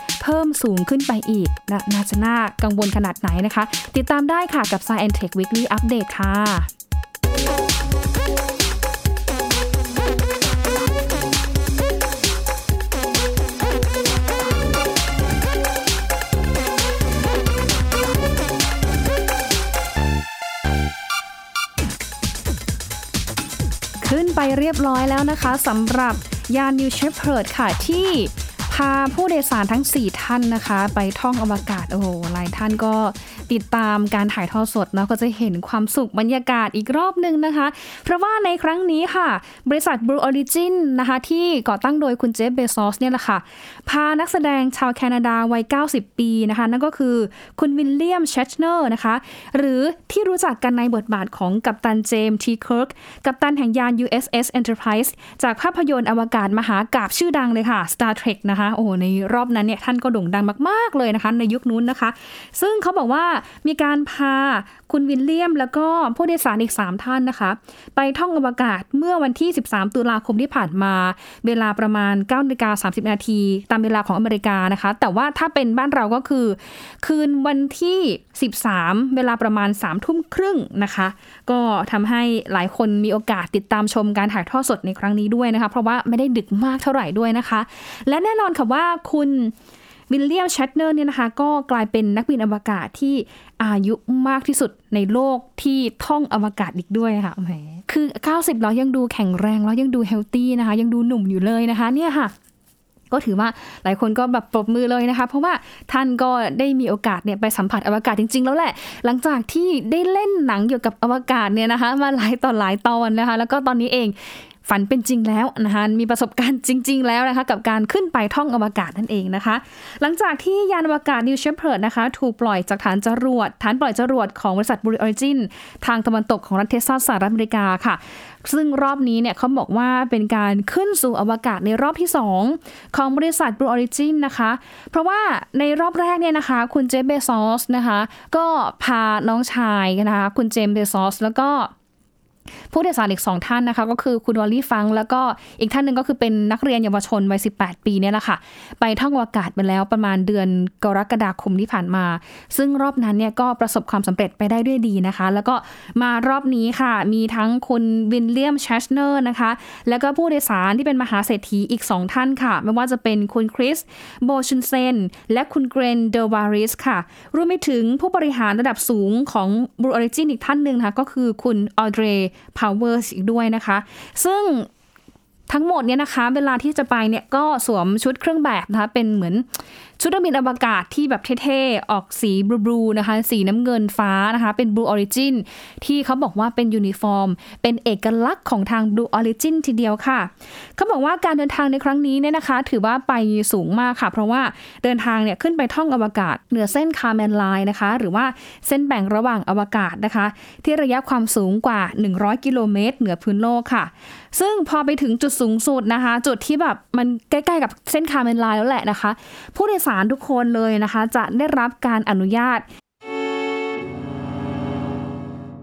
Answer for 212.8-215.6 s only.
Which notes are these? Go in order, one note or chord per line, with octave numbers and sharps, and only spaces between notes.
C#4 F#4 A4
E2 G2 C#3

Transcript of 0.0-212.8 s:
เพิ่มสูงขึ้นไปอีกนะน่าจะน่ากังวลขนาดไหนนะคะ ติดตามได้ค่ะกับ Science Tech Weekly Update ค่ะ ไปเรียบร้อยแล้วนะคะสำหรับ ยาน New Shepard ค่ะที่ พาผู้โดยสารทั้ง 4 ท่านนะคะ ไปท่องอวกาศโอ้ หลายท่านก็ติดตามการถ่ายทอดสดเนาะก็จะเห็นความสุขบรรยากาศอีกรอบหนึ่งนะคะเพราะว่าในครั้งนี้ค่ะ บริษัท Blue Origin นะคะ ที่ก่อตั้งโดยคุณเจฟเบซอสเนี่ยแหละค่ะ พานักแสดงชาวแคนาดาวัย 90 ปีนะคะ นั่นก็คือ คุณวิลเลียมแชตเนอร์นะคะหรือที่รู้จักกันในบทบาทของกัปตันเจมส์ทีเคิร์ก กัปตันแห่งยาน USS Enterprise จากภาพยนตร์อวกาศมหากาพย์ชื่อดังเลยค่ะ Star Trek นะคะโอ้ในรอบนั้นเนี่ยท่านก็โด่งดังมาก ๆ เลยนะคะ ในยุคนู้นนะคะ ซึ่งเขาบอกว่ามีการพา คุณวิลเลียม แล้วก็ผู้โดยสารอีก 3 ท่านนะคะ ไปท่องอวกาศเมื่อวันที่ 13 ตุลาคมที่ผ่านมา เวลาประมาณ9นาฬิกา30 นาที ตามเวลาของอเมริกานะคะ แต่ว่าถ้าเป็นบ้านเราก็คือคืนวันที่ 13 เวลาประมาณ3ทุ่มครึ่งนะคะ ก็ทำให้หลายคนมีโอกาสติดตามชมการถ่ายทอดสดในครั้งนี้ด้วยนะคะ เพราะว่าไม่ได้ดึกมากเท่าไหร่ด้วยนะคะและแน่นอนค่ะว่าคุณวิลเลียมแชตเนอร์เนี่ยนะคะ ก็กลายเป็นนักบินอวกาศที่อายุมากที่สุดในโลกที่ท่องอวกาศอีกด้วยค่ะแหมคือ 90 แล้วยังดูแข็งแรงแล้วยังดู healthy นะคะ ยังดูหนุ่มอยู่เลยนะคะเนี่ยค่ะ ก็ถือว่าหลายคนก็แบบปรบมือเลยนะคะ เพราะว่าท่านก็ได้มีโอกาสเนี่ยไปสัมผัสอวกาศจริง ๆ แล้วแหละหลังจากที่ได้เล่นหนังเกี่ยวกับอวกาศเนี่ยนะคะ มาหลายต่อหลายตอนนะคะ แล้วก็ตอนนี้เองฝันเป็นจริงแล้วนะคะมีประสบการณ์จริง ๆ แล้วนะคะกับการขึ้นไปท่องอวกาศนั่นเองนะคะ หลังจากที่ยานอวกาศ New Shepard นะคะถูกปล่อยจากฐานจรวดฐานปล่อยจรวดของบริษัท Blue Origin ทางตะวันตกของรัฐเท็กซัสสหรัฐอเมริกาค่ะซึ่งรอบนี้เนี่ยเขาบอกว่าเป็นการขึ้นสู่อวกาศในรอบที่ 2 ของบริษัท Blue Origin นะคะ เพราะว่าในรอบแรกเนี่ยนะคะ คุณเจฟเบซอสนะคะก็พาน้องชายนะคะ คุณเจมส์เบซอสแล้วก็ผู้โดยสารอีกสองท่านนะคะ ก็คือคุณวอลลี่ฟังก์ แล้วก็ อีกท่านหนึ่งก็คือเป็นนักเรียนเยาวชนวัย 18 ปีเนี่ยแหละค่ะ ไปท่องอวกาศไปแล้วประมาณเดือนกรกฎาคมที่ผ่านมาซึ่งรอบนั้นเนี่ยก็ประสบความสำเร็จไปได้ด้วยดีนะคะ แล้วก็มารอบนี้ค่ะ มีทั้งคุณวิลเลียมแชตเนอร์นะคะ แล้วก็ผู้โดยสารที่เป็นมหาเศรษฐีอีก 2 ท่านค่ะ ไม่ว่าจะเป็นคุณคริส โบชุยเซนและคุณเกล็นเดอ วรีส์ค่ะรวมไปถึงผู้บริหารระดับสูงของ Blue Origin อีกท่านหนึ่งนะคะก็คือคุณออเดร Powers อีกด้วยนะคะ ซึ่งทั้งหมดเนี่ยนะคะ เวลาที่จะไปเนี่ยก็สวมชุดเครื่องแบบนะคะ เป็นเหมือนชุดนักบินอวกาศที่แบบเท่ๆ ออกสี blue ๆนะคะ สีน้ำเงินฟ้านะคะ เป็น Blue Origin ที่เขาบอกว่าเป็นยูนิฟอร์ม เป็นเอกลักษณ์ของทาง Blue Origin ทีเดียวค่ะ เขาบอกว่าการเดินทางในครั้งนี้เนี่ยนะคะ ถือว่าไปสูงมากค่ะ เพราะว่า เดินทางเนี่ยขึ้นไปท่องอวกาศ เหนือเส้น Karman line นะคะ หรือว่า เส้นแบ่งระหว่างอวกาศนะคะที่ระยะความสูงกว่า 100 กิโลเมตร เหนือพื้นโลกค่ะ ซึ่งพอไปถึงจุดสูงสุดนะคะ จุดที่แบบมันใกล้ๆกับเส้น Karman line แล้วแหละนะคะ ผู้โดยสารทุกคนเลยนะคะ จะได้รับการอนุญาต